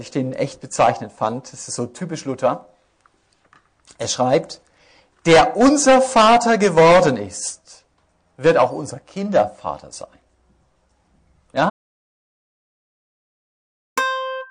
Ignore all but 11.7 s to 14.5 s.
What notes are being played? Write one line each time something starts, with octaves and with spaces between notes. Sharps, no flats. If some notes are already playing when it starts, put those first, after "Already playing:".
C5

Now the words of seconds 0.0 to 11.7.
ich den echt bezeichnend fand. Das ist so typisch Luther. Er schreibt, der unser Vater geworden ist, wird auch unser Kindervater sein. Ja,